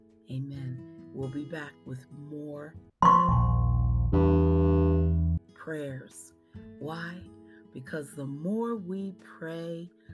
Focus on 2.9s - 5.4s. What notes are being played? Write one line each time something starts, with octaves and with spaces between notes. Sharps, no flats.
F3 C6 C#6
A#1 D#2
E2 G2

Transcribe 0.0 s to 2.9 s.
Amen. We'll be back with more